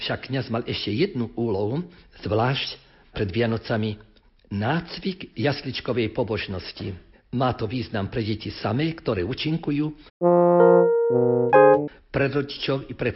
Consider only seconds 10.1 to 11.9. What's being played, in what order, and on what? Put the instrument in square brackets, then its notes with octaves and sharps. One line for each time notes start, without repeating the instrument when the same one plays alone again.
[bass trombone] F3
[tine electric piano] A#4
[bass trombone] B2
[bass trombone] D3 [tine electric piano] G#4 C5 G#5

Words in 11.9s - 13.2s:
pre rodičov i pre